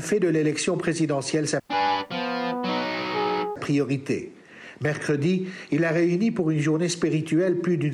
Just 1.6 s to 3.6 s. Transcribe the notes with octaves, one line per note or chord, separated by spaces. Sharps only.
D4 B4 G#5
F3 B3
F#3 D#4
G#4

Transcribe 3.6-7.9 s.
priorité. Mercredi, il a réuni pour une journée spirituelle plus d'une